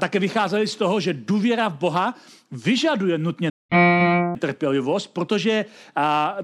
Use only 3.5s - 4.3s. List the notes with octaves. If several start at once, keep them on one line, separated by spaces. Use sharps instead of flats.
F3